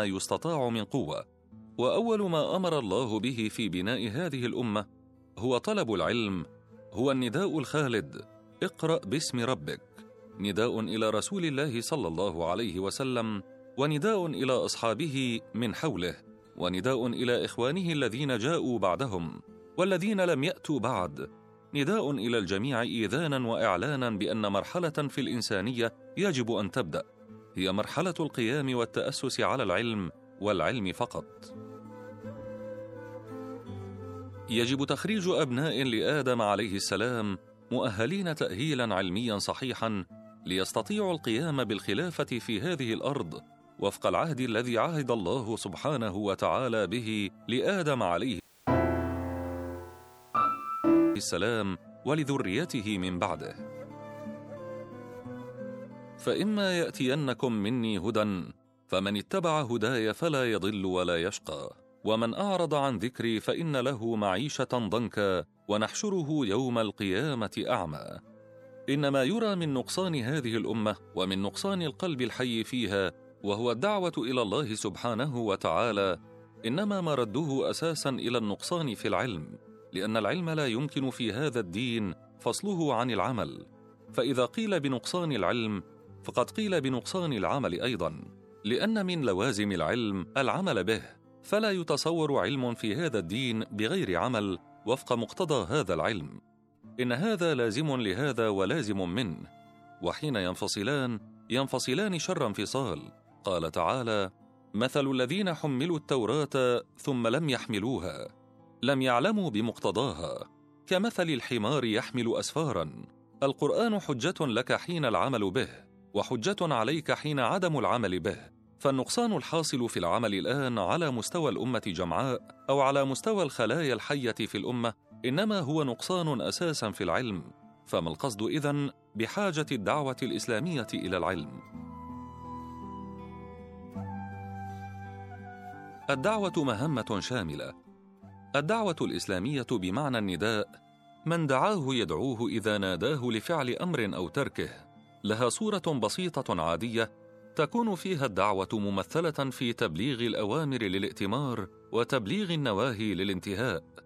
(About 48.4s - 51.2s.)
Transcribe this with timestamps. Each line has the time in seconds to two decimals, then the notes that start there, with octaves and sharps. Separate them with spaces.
48.67 F2 B2 E4 B5
50.35 D6 E6
50.84 E3 D4 E4